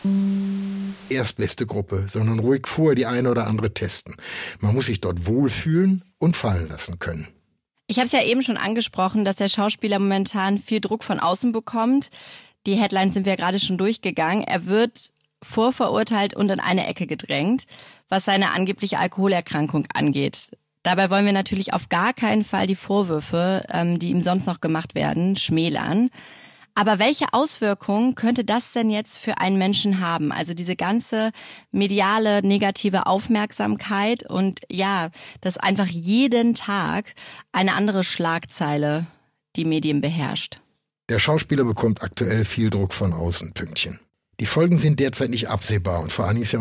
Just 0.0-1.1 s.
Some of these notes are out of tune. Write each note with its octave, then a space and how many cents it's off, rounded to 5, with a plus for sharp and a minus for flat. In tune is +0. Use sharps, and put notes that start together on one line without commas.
G3 +0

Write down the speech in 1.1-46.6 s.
erstbeste Gruppe, sondern ruhig vor die eine oder andere testen. Man muss sich dort wohlfühlen und fallen lassen können. Ich habe es ja eben schon angesprochen, dass der Schauspieler momentan viel Druck von außen bekommt. Die Headlines sind wir gerade schon durchgegangen. Er wird vorverurteilt und in eine Ecke gedrängt, was seine angebliche Alkoholerkrankung angeht. Dabei wollen wir natürlich auf gar keinen Fall die Vorwürfe, ähm, die ihm sonst noch gemacht werden, schmälern. Aber welche Auswirkungen könnte das denn jetzt für einen Menschen haben? Also diese ganze mediale negative Aufmerksamkeit und ja, dass einfach jeden Tag eine andere Schlagzeile die Medien beherrscht. Der Schauspieler bekommt aktuell viel Druck von außen, Pünktchen. Die Folgen sind derzeit nicht absehbar und vor allen Dingen ist ja